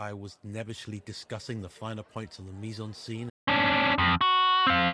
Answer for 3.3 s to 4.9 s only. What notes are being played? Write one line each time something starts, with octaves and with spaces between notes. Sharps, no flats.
C#4 D4
F2
F#4
C4 F5